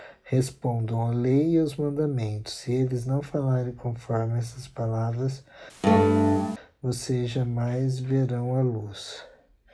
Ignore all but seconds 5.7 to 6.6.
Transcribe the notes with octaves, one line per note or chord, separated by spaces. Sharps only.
G2 A3